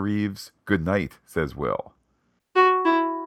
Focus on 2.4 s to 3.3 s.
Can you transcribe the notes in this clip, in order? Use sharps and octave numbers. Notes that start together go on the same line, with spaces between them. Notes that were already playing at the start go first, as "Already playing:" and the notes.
F#4
E4